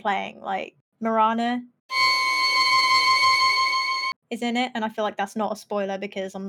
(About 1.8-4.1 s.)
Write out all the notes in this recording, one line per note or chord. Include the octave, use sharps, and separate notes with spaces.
C6 C#7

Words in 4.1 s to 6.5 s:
is in it, and I feel like that's not a spoiler because I'm